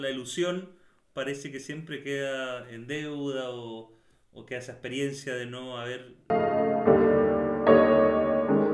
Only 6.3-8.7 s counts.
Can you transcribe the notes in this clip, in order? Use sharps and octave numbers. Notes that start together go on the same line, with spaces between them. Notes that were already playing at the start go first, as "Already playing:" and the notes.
Already playing: C#3 F3 A3 D#5 F5
D#2 D3 G3
D#2 D3 G3 C#5 D#5
D#3 G#3 C#4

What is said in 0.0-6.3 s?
la ilusión parece que siempre queda en deuda o, o queda esa experiencia de no haber